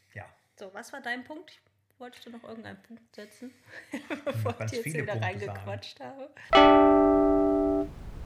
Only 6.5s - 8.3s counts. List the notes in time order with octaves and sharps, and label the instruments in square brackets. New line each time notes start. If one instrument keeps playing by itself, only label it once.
[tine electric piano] D4 G4 E5